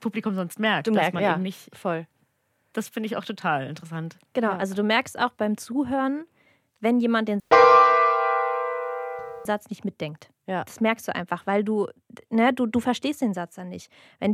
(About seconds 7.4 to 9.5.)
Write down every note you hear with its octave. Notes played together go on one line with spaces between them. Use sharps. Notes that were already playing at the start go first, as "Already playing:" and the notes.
A#4 B4 E5 G5 C6 D6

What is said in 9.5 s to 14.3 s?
Satz nicht mitdenkt. Ja. Das merkst du einfach, weil du, ne, du, du verstehst den Satz dann nicht. Wenn